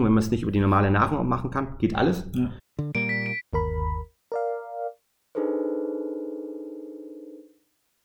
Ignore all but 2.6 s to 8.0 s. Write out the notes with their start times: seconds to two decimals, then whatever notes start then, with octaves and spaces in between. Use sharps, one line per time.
2.79 D3
2.95 A#2 G3 A#3 D7
3.09 B6
3.26 D7
3.53 G1 D#2 A#4 B5
4.32 A#4 D5 F5
5.35 D4 D#4 G#4 A4 B4 C5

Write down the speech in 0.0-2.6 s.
wenn man es nicht über die normale Nahrung machen kann, geht alles. Ja.